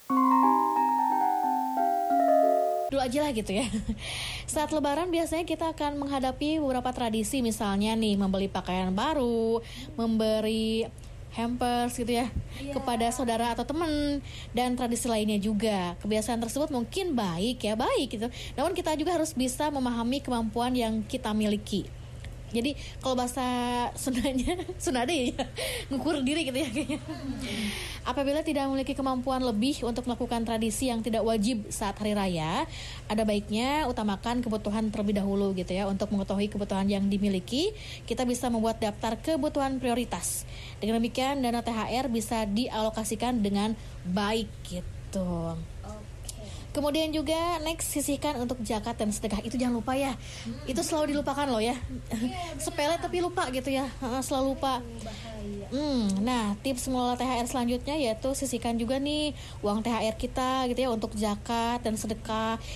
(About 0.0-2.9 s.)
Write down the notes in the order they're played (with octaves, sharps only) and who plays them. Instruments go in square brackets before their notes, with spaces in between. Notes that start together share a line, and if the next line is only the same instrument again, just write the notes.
[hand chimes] C4 C#6
C6
B5
A#5 C6
D#4 G4 G#5 A#5
C4 G#5 A#5
A#5
G5 A5
D#4 G4 G5
F#5 G#5
C4 G5 A5
D#4 G4 F5 G5
C#4 F5
E5
D#5 F5
F#4 A4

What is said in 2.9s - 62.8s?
dulu aja lah gitu ya. Saat Lebaran biasanya kita akan menghadapi beberapa tradisi. Misalnya nih membeli pakaian baru, memberi hampers gitu ya kepada saudara atau teman dan tradisi lainnya juga. Kebiasaan tersebut mungkin baik ya baik gitu. Namun kita juga harus bisa memahami kemampuan yang kita miliki jadi kalau bahasa Sundanya Sunda ya ngukur diri gitu ya kayaknya. Apabila tidak memiliki kemampuan lebih untuk melakukan tradisi yang tidak wajib saat hari raya, ada baiknya utamakan kebutuhan terlebih dahulu gitu ya untuk mengetahui kebutuhan yang dimiliki. Kita bisa membuat daftar kebutuhan prioritas. Dengan demikian dana THR bisa dialokasikan dengan baik gitu. Kemudian juga next sisihkan untuk zakat dan sedekah itu jangan lupa ya. Itu selalu dilupakan loh ya. Sepele tapi lupa gitu ya. Selalu lupa. Hmm, nah tips mengelola THR selanjutnya yaitu sisihkan juga nih uang THR kita gitu ya untuk zakat dan sedekah.